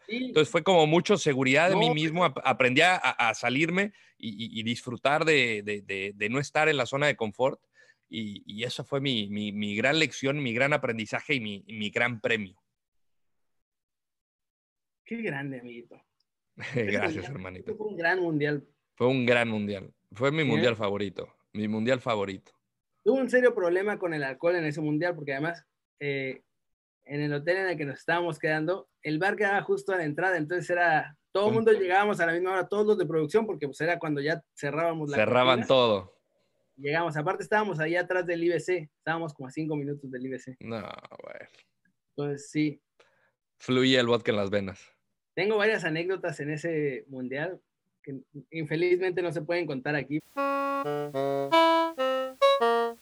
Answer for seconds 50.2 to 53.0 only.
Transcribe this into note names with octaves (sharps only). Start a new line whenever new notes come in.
C#4
D3
C#3
E4
C4
C#5
A#3